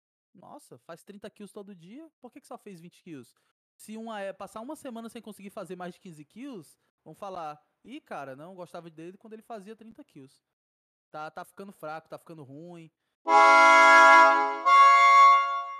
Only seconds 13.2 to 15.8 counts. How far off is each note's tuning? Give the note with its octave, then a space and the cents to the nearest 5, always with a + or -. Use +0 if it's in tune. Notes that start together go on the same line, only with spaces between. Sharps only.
C#4 +0 E4 +0 G#4 +0
C#5 +0 F5 +0